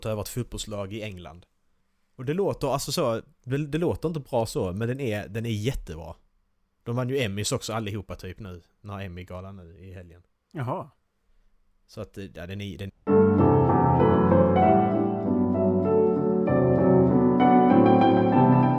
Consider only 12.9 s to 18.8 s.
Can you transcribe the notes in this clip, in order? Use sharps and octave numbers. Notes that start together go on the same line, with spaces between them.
G2 D3 A3 A4
E2 C3 E3 A4
E2 C3 E3
F#2 E3 A3 B4
F#2 E3 A3 C5
F#5
A2 G3 D4 E5
A2 G3 D4
G2 F#3 B3 D4
G2 F#3 B3 D4 E5
D3 F#3 A3 A4
D3 F#3 A3
E2 C3 F#3 C4 D5
E2 C3 F#3 C4
D3 F#3 B3 D4
D3 F#3 B3 D4 F#5
A2 F#3 C4 G5
G5
A2 F#3 C4 G5
G5
C3 E3 G3 B3 D4 A5
A5
G5